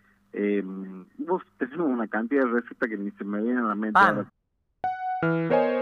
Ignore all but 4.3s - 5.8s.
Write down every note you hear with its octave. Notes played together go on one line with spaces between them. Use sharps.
F#5
E3 F6
B3 A#4 C5 C#5 D#5 G#5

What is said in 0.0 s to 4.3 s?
Eh, tenemos una cantidad de recetas que ni se me vienen a la mente. Pan,